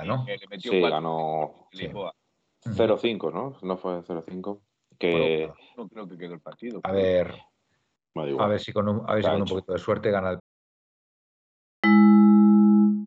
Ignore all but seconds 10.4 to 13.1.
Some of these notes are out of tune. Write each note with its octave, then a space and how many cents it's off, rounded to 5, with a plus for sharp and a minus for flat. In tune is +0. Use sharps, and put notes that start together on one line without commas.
G#3 +0 E4 +0